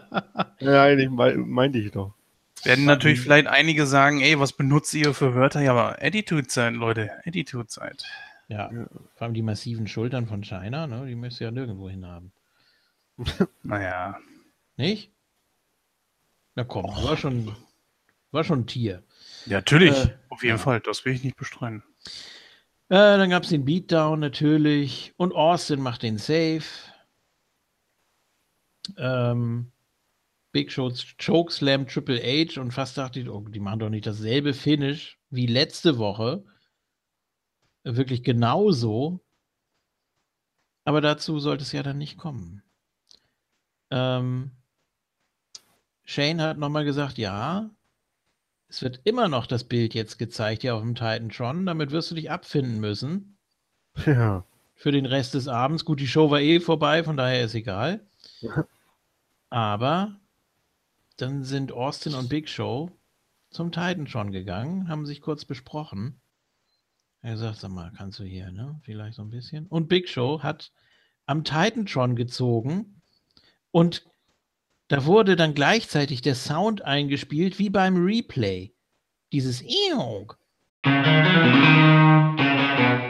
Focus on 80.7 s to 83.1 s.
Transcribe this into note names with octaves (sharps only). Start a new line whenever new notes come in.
C#3
D#3
F#3
E3
B2
C#3
D#3
C#3
C#3
B2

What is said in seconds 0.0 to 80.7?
Ja, ja. ja meinte ich doch. Werden natürlich vielleicht einige sagen, ey, was benutzt ihr für Wörter? Ja, aber Attitude-Zeit, Leute, Attitude-Zeit. Ja, vor allem die massiven Schultern von China, ne, die müsst ihr ja nirgendwo hin haben. naja. Nicht? Na komm, oh. war schon, war schon ein Tier. Ja, natürlich, äh, auf jeden ja. Fall, das will ich nicht bestreiten. Äh, dann gab es den Beatdown natürlich und Austin macht den Save. Ähm, Big Show Chokeslam Triple H und fast dachte ich, oh, die machen doch nicht dasselbe Finish wie letzte Woche. Wirklich genauso. Aber dazu sollte es ja dann nicht kommen. Ähm, Shane hat nochmal gesagt, ja, es wird immer noch das Bild jetzt gezeigt hier auf dem Titantron. Damit wirst du dich abfinden müssen. Ja. Für den Rest des Abends. Gut, die Show war eh vorbei, von daher ist egal. Aber dann sind Austin und Big Show zum Titan schon gegangen, haben sich kurz besprochen. Er sagt, sag mal, kannst du hier, ne? Vielleicht so ein bisschen. Und Big Show hat am Titantron gezogen und da wurde dann gleichzeitig der Sound eingespielt wie beim Replay. Dieses Eong,